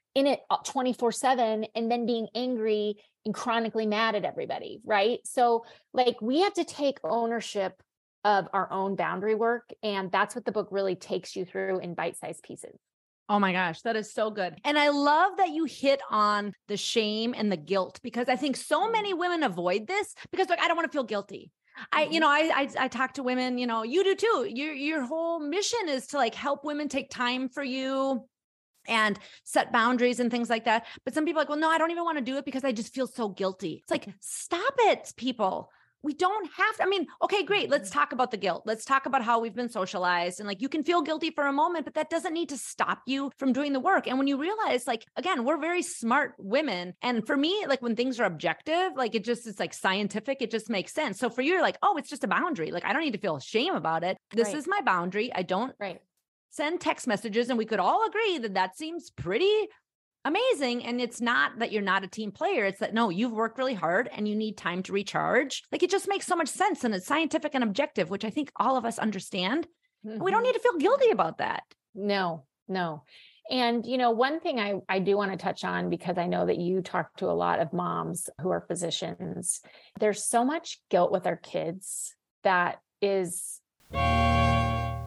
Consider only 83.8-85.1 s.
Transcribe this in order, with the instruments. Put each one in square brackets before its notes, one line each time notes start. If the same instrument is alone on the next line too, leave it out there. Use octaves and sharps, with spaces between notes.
[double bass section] D#2 A#2 [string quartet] C#5 F5 G5